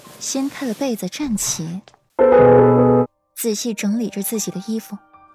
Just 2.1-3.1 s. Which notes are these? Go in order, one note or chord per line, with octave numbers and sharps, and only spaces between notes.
B3 A4 C5
G#4 B4
B2
G#4
B3 A4
B3 G#4